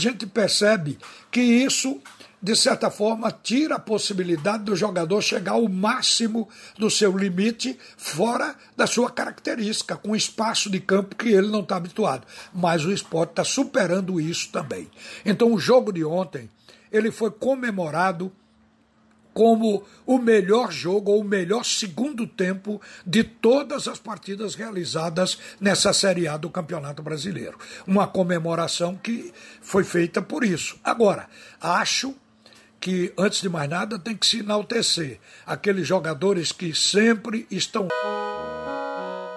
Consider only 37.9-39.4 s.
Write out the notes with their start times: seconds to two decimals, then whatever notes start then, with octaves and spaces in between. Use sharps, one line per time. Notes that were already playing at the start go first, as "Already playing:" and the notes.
Already playing: B4 D#5
38.03 G#3
38.34 D#2
38.66 C#4
38.96 F#3